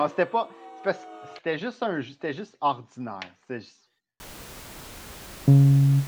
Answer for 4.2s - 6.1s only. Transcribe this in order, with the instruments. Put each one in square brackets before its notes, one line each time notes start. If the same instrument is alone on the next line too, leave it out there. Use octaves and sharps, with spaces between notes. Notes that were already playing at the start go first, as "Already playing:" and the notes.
[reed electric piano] C#3